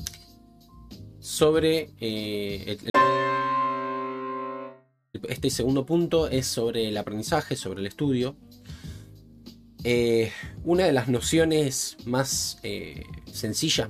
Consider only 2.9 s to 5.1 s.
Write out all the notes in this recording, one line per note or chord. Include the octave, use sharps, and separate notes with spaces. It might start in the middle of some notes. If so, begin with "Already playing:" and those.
C3 C#4 C5 C6 A6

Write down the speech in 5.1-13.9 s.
este segundo punto es sobre el aprendizaje, sobre el estudio. Eh, una de las nociones más sencillas,